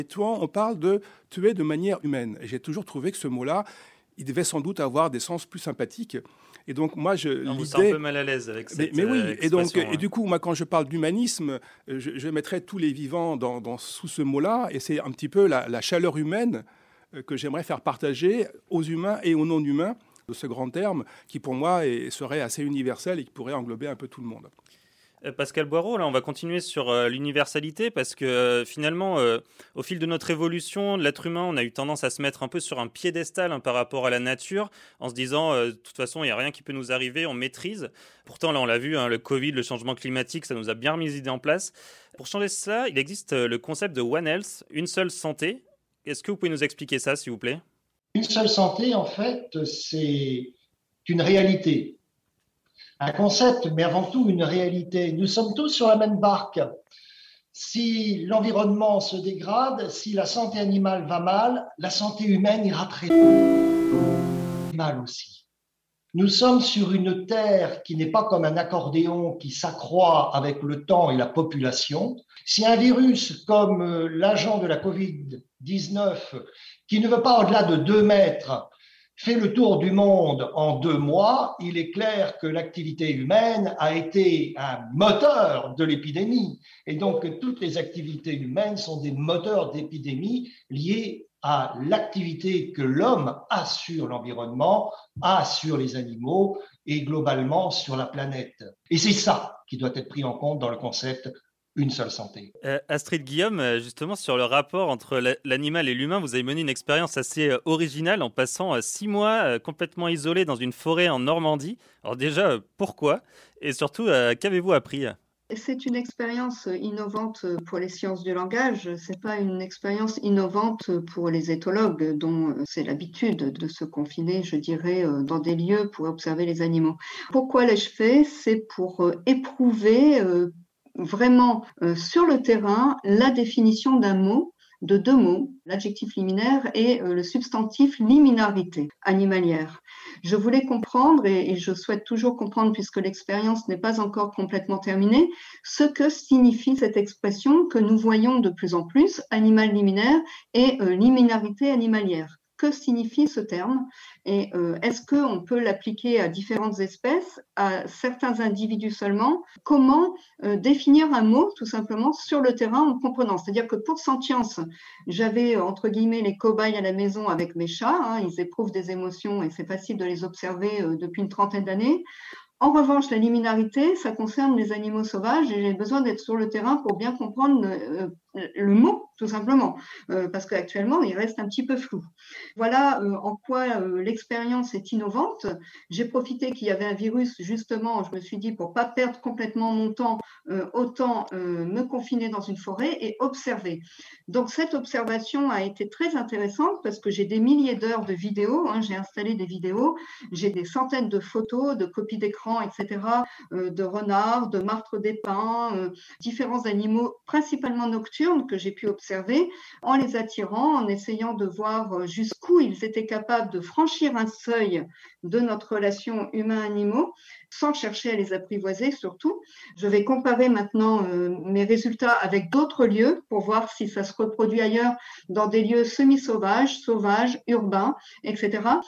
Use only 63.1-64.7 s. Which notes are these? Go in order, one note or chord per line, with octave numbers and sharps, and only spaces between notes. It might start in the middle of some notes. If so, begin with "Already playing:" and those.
Already playing: E4
C#3 E3 G3
C3 F3